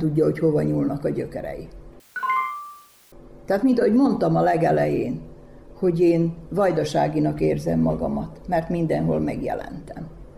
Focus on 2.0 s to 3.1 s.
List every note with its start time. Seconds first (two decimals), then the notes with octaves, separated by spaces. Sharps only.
2.16 F#6
2.23 C6
2.30 C7
2.36 D6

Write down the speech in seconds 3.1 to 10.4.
Tehát, mint ahogy mondtam a legelején, hogy én vajdaságinak érzem magamat, mert mindenhol megjelentem.